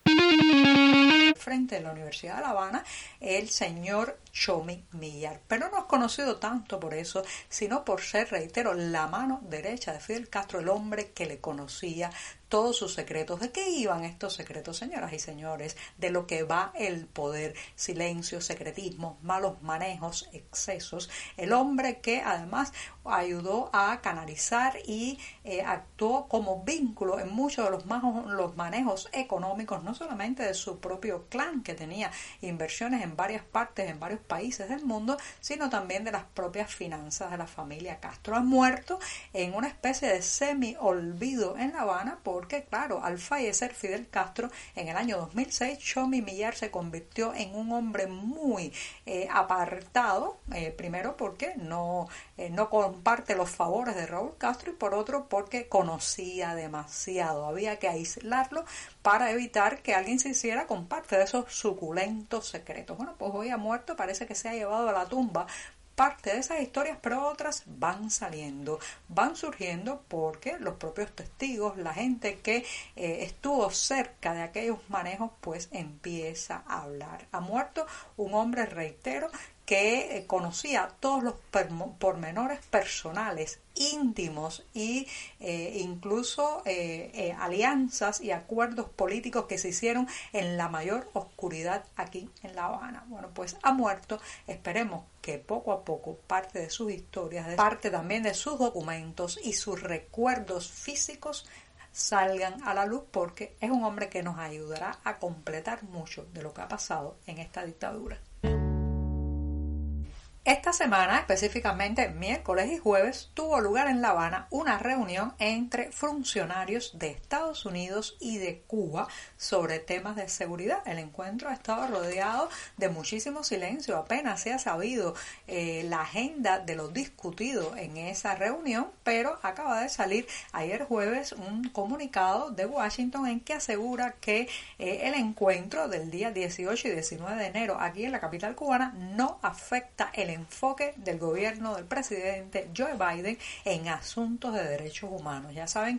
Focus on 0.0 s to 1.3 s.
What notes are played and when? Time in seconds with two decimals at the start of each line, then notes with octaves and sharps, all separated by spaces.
0.07 D#4
0.19 F4
0.31 D#4
0.42 D#4
0.53 C#4
0.65 C#4
0.76 C#4
0.94 C#4
1.10 D#4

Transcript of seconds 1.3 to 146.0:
frente de la Universidad de La Habana el señor Chomi Millar. Pero no es conocido tanto por eso, sino por ser, reitero, la mano derecha de Fidel Castro, el hombre que le conocía todos sus secretos. ¿De qué iban estos secretos, señoras y señores? De lo que va el poder, silencio, secretismo, malos manejos, excesos. El hombre que además ayudó a canalizar y eh, actuó como vínculo en muchos de los, los manejos económicos, no solamente de su propio clan, que tenía inversiones en varias partes, en varios países del mundo, sino también de las propias finanzas de la familia Castro. Ha muerto en una especie de semi-olvido en La Habana por porque claro, al fallecer Fidel Castro en el año 2006, Chomi Millar se convirtió en un hombre muy eh, apartado, eh, primero porque no, eh, no comparte los favores de Raúl Castro y por otro porque conocía demasiado, había que aislarlo para evitar que alguien se hiciera con parte de esos suculentos secretos. Bueno, pues hoy ha muerto, parece que se ha llevado a la tumba parte de esas historias, pero otras van saliendo, van surgiendo porque los propios testigos, la gente que eh, estuvo cerca de aquellos manejos, pues empieza a hablar. Ha muerto un hombre, reitero, que eh, conocía todos los pormenores personales, íntimos eh, incluso eh, alianzas y acuerdos políticos que se hicieron en la mayor oscuridad aquí en La Habana. Bueno, pues ha muerto. Esperemos que poco a poco parte de sus historias, parte también de sus documentos y sus recuerdos físicos salgan a la luz porque es un hombre que nos ayudará a completar mucho de lo que ha pasado en esta dictadura. Esta semana, específicamente miércoles y jueves, tuvo lugar en La Habana una reunión entre funcionarios de Estados Unidos y de Cuba sobre temas de seguridad. El encuentro ha estado rodeado de muchísimo silencio, apenas se ha sabido eh, la agenda de lo discutido en esa reunión, pero acaba de salir ayer jueves un comunicado de Washington en que asegura que eh, el encuentro del día 18 y 19 de enero aquí en la capital cubana no afecta el enfoque del gobierno del presidente Joe Biden en asuntos de derechos humanos. Ya saben